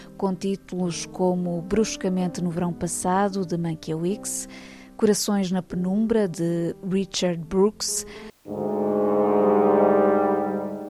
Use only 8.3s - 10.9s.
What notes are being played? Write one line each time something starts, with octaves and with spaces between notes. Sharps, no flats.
D2 G#2
G3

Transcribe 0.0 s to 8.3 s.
com títulos como Bruscamente no Verão Passado, de Mankiewicz, Corações na Penumbra, de Richard Brooks,